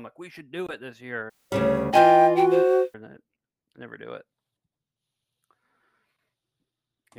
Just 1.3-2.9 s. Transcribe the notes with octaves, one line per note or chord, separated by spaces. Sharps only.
D2 C#3 G3 C#5
E3 F4 D#5 G5 G#5
F#4 G5
C5